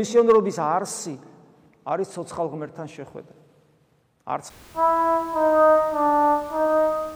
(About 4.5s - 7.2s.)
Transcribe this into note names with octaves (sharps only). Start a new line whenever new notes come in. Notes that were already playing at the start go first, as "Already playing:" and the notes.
E4
D#4
D4
D#4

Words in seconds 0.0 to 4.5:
მისიონერობის არსი არის ცოცხალ ღმერთთან შეხვედრა. არც